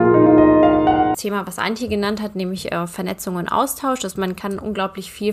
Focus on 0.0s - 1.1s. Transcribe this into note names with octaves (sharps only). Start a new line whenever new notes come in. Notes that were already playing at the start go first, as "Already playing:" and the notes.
Already playing: A#2 F3 A#3 F4 G#4 A#4
D#4
F4
D#5
F5
F#5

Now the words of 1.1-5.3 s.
Thema, was Antje genannt hat, nämlich äh, Vernetzung und Austausch, dass man kann unglaublich viel